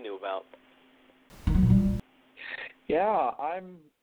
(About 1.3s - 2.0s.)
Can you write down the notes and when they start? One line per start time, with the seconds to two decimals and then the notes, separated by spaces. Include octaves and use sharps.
1.47 D#3
1.55 F#3
1.62 A#2
1.70 G3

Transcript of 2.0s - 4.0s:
Yeah, I'm.